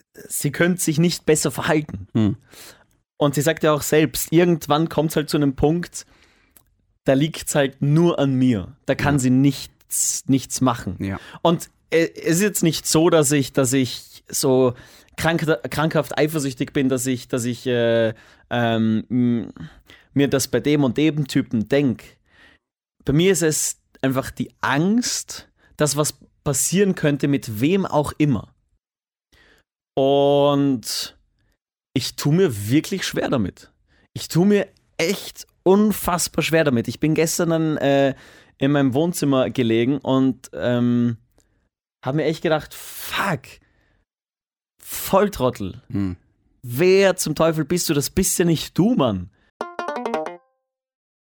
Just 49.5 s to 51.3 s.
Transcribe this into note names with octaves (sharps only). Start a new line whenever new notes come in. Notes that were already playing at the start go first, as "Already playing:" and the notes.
F4
F4
D4
B3
A#3
D#3
F3